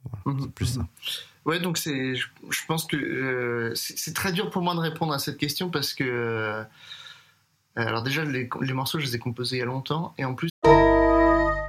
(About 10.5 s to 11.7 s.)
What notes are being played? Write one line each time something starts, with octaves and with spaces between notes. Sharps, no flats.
G1 D3 E4 A#4 D#5 A5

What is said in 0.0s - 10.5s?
Voilà, mmh, plus mmh. ça. Ouais, donc c'est, je, pense que euh, c'est très dur pour moi de répondre à cette question parce que euh, alors déjà les, morceaux je les ai composés il y a longtemps et en plus